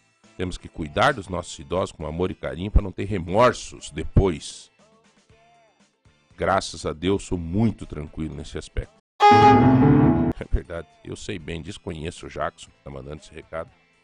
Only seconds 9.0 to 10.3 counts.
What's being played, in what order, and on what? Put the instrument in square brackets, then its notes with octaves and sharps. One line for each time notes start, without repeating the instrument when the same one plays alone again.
[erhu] G#4
[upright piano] A2
C2 C3
B1 B2
C2 C3
D2 D3
E2 E3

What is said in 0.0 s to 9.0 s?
Temos que cuidar dos nossos idosos com amor e carinho para não ter remorsos depois. Graças a Deus, sou muito tranquilo nesse aspecto.